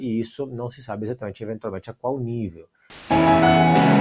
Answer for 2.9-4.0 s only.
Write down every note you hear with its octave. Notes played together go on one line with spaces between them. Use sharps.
E2 E3 C#4 E4 G#5
G#5
F#5
C#3 G#3 C#4 F#4 B4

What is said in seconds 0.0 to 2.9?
E isso não se sabe exatamente, eventualmente, a qual nível,